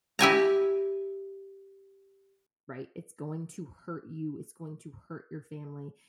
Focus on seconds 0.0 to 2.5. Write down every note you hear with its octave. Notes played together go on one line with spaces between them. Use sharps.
E4 G4 G#5 A#5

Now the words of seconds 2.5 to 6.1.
right? It's going to hurt you. It's going to hurt your family.